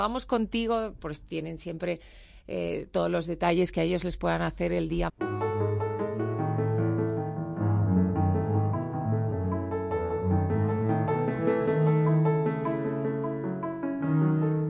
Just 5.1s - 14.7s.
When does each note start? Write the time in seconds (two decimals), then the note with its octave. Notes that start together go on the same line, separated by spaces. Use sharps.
5.21 G#2 F#4
5.41 A4
5.51 G#2
5.60 G#3
5.80 G#2 A4
5.99 G#3
6.09 A2
6.19 F#4
6.39 D#3
6.58 A3
6.78 E2
6.98 A3
7.17 D#3
7.36 E2
7.57 E2 G#2
7.75 E2
7.85 F#2
7.96 A3
8.15 F#2 D#3
8.35 A3
8.44 G#2
8.54 D#3
8.73 B2 E4
8.93 D#3
9.03 A2
9.12 A3
9.32 F#2 A3
9.52 E4
9.71 A4
9.91 E2 A4
10.10 A4
10.20 F#2
10.31 D#3
10.49 G#2 A3
10.69 A4
10.79 A2
10.89 D#3
11.08 B2 A4
11.28 A3
11.38 E3
11.47 A3
11.67 D#3 A3
11.87 A4
12.06 E4
12.25 C#3 A4
12.46 A3
12.65 E4
12.85 A3
13.05 A3
13.24 E4
13.44 F#3
13.63 E4
13.83 C#4
14.01 D#3 C#4
14.21 F#3
14.42 A4